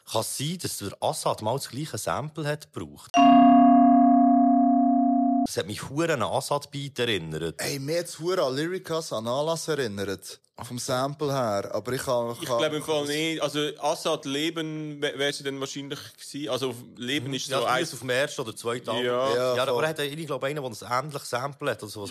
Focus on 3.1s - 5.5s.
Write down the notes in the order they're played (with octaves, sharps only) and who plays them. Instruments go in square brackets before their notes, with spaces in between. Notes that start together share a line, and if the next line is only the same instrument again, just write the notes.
[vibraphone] B3 C#4 E5 F5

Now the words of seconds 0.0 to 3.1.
Kann es sein, dass der Assad mal das gleiche Sample hat gebraucht?